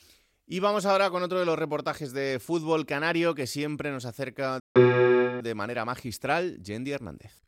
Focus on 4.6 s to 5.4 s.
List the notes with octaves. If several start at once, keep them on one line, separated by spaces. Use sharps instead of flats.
B2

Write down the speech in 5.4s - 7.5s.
de manera magistral Yendi Hernández.